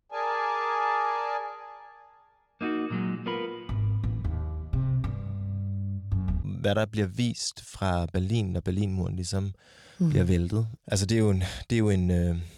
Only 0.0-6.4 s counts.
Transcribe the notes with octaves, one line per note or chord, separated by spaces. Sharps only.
G#4 A#4 D5 G#5 A5
A#3 D#4 F4 F#4
A#2 F#3 G#3
B3 F4 A#4 B5
G#1
A1
D#2
C3
G2
F#2
D1